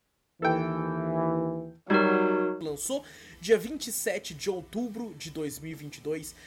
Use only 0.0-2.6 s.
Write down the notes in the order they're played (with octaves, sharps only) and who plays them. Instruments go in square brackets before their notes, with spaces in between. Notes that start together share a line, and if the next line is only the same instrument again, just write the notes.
[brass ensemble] D#2 E3 [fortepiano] A4 G5
[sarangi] F#3 [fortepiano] G3 [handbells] D#4 F#4 A#4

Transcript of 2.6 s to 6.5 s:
lançou dia 27 de outubro de 2022.